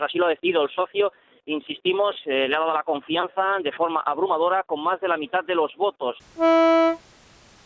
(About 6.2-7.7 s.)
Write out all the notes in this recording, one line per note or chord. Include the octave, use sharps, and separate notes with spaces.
E4